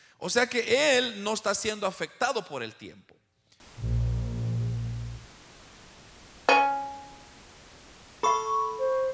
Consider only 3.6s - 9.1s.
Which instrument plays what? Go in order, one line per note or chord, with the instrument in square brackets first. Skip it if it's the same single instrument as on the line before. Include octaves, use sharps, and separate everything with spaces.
[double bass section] A#1
[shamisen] C#4
[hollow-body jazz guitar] A4 F5 [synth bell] B5 C#6
[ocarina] C5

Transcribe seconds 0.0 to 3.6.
O sea que él no está siendo afectado por el tiempo.